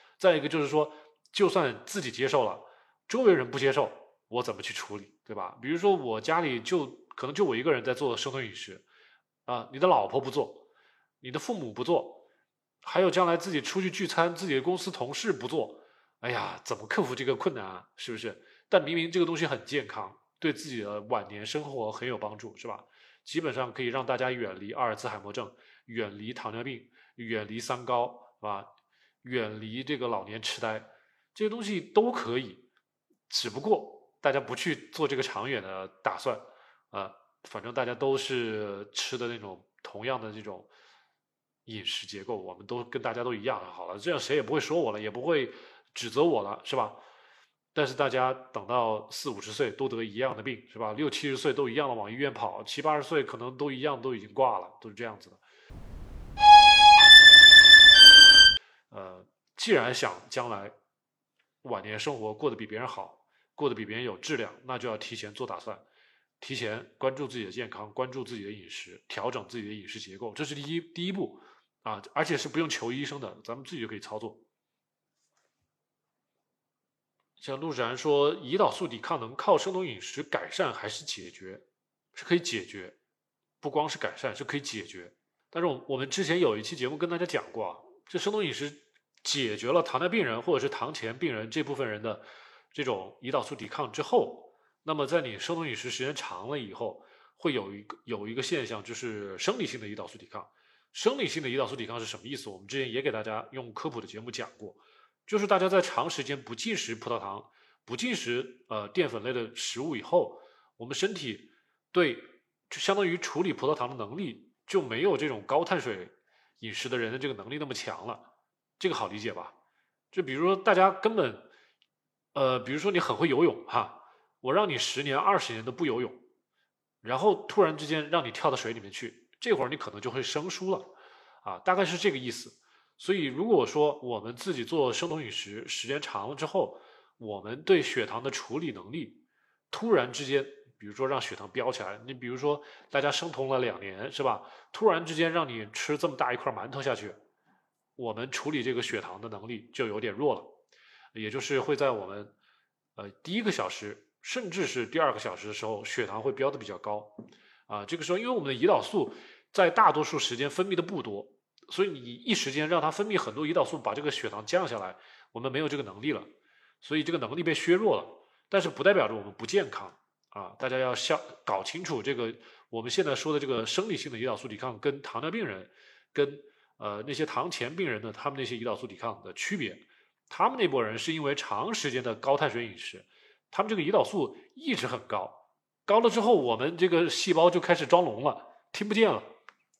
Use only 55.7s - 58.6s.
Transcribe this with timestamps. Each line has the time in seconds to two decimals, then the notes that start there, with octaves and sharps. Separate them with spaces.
56.42 G#5
57.01 A6
57.96 G6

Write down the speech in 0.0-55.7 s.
再一个就是说，就算自己接受了，周围人不接受，我怎么去处理，对吧？比如说我家里就可能就我一个人在做生酮饮食，啊，你的老婆不做，你的父母不做，还有将来自己出去聚餐，自己的公司同事不做，哎呀，怎么克服这个困难啊？是不是？但明明这个东西很健康，对自己的晚年生活很有帮助，是吧？基本上可以让大家远离阿尔兹海默症。远离糖尿病，远离三高，是吧？远离这个老年痴呆，这些东西都可以，只不过大家不去做这个长远的打算啊。反正大家都是吃的那种同样的这种饮食结构，我们都跟大家都一样，好了，这样谁也不会说我了，也不会指责我了，是吧？但是大家等到四五十岁都得一样的病，是吧？六七十岁都一样的往医院跑，七八十岁可能都一样都已经挂了，都是这样子的。